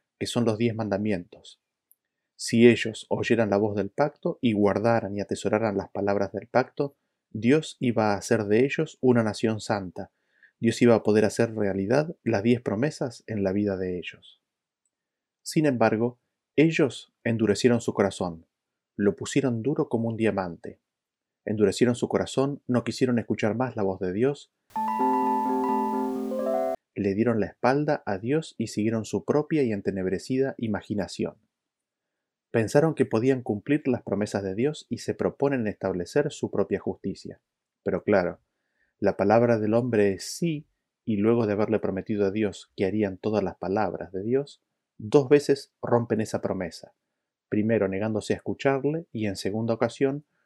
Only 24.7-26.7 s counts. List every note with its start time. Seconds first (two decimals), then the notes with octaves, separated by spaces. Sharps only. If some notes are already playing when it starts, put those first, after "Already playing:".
24.76 A3 A5
24.88 B5
24.99 C4 G4 A5
25.13 B5
25.22 A3 A5
25.46 C4 G4
25.64 B5
25.68 A3 A5
25.93 C4 G4
26.16 A3
26.31 C5
26.39 C4 D5
26.42 G4 E5
26.54 F#5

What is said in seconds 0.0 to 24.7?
que son los diez mandamientos. Si ellos oyeran la voz del pacto y guardaran y atesoraran las palabras del pacto, Dios iba a hacer de ellos una nación santa. Dios iba a poder hacer realidad las diez promesas en la vida de ellos. Sin embargo, ellos endurecieron su corazón, lo pusieron duro como un diamante. Endurecieron su corazón, no quisieron escuchar más la voz de Dios,